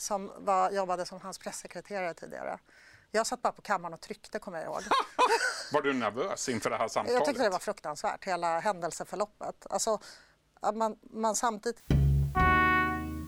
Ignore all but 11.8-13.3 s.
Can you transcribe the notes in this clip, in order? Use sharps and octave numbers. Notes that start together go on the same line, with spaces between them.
C#2
D#2 C3 F#4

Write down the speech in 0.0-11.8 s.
som var, jobbade som hans pressekreterare tidigare. Jag satt bara på kammaren och tryckte, kommer jag ihåg. Var du nervös inför det här samtalet? Jag tyckte det var fruktansvärt, hela händelseförloppet. Alltså, att man, man, samtidigt